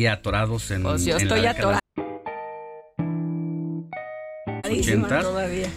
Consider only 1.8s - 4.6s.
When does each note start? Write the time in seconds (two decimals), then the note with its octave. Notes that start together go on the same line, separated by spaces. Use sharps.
1.98 D#4 G4 G#4 B4 D#5 F5
2.26 A#4 D#5 G5 A5
2.99 E3 D4 E4
3.93 D#5 F#5
4.47 A2 D4 G4 F#5